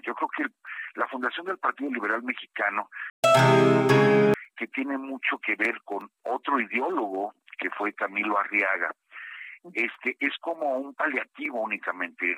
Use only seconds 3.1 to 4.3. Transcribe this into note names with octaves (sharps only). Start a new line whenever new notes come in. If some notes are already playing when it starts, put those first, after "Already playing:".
E5
C3 E3 G#3
C#3 E3 G#3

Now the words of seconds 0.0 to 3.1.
Yo creo que la fundación del Partido Liberal Mexicano,